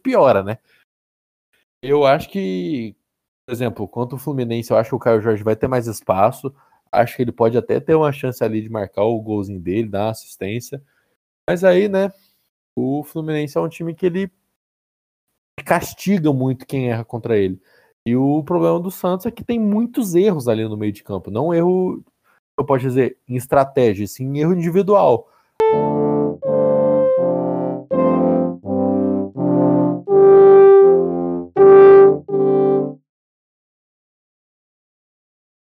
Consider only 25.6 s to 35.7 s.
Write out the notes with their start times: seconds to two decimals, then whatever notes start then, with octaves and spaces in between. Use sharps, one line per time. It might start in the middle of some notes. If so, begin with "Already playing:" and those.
Already playing: A4
25.71 F2 D3 A3 D4
26.44 G2 D3 A3 D4 C5
27.18 C3 F3 D4
27.90 G2 F3 A3 C4 C5
28.65 G2 G3 C4
29.37 C3 F3 D4
30.10 F2 D3 G3 G4
30.83 F2 F3 C4
31.57 F2 D3 G3 C4 G4
32.29 D3 G3 C4 G4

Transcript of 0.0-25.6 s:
piora, né? Eu acho que, por exemplo, contra o Fluminense, eu acho que o Caio Jorge vai ter mais espaço. Acho que ele pode até ter uma chance ali de marcar o golzinho dele, dar uma assistência. Mas aí, né, o Fluminense é um time que ele castiga muito quem erra contra ele. E o problema do Santos é que tem muitos erros ali no meio de campo. Não erro, eu posso dizer, em estratégia, sim erro individual.